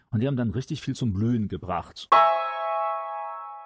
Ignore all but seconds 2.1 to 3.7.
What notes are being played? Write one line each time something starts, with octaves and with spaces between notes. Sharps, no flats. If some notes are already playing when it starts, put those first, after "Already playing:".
E5 G#5 A#5 C#6